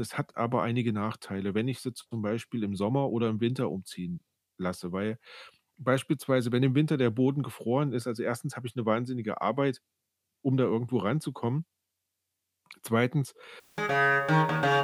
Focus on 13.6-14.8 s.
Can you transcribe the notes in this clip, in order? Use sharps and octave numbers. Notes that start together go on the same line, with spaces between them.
G#3
C#3
D#3
D#2
C#3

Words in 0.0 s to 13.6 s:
Es hat aber einige Nachteile, wenn ich sie zum Beispiel im Sommer oder im Winter umziehen lasse, weil beispielsweise, wenn im Winter der Boden gefroren ist, also erstens habe ich eine wahnsinnige Arbeit, um da irgendwo ranzukommen. Zweitens